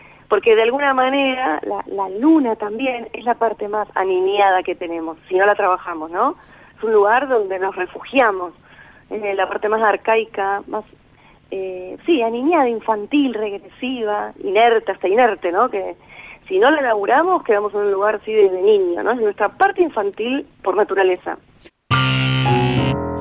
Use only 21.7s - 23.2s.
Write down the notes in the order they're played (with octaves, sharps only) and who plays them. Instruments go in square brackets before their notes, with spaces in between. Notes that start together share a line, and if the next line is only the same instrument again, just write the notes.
[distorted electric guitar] C2 C3 [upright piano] D6 F6
[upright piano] B2 G#5
E1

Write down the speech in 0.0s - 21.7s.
porque de alguna manera la, la, luna también es la parte más aniñada que tenemos, si no la trabajamos, ¿no? Es un lugar donde nos refugiamos, en la parte más arcaica, más, eh, sí, aniñada, infantil, regresiva, inerte, hasta inerte, ¿no? Que si no la laburamos, quedamos en un lugar así de, de niño, ¿no? Es nuestra parte infantil por naturaleza.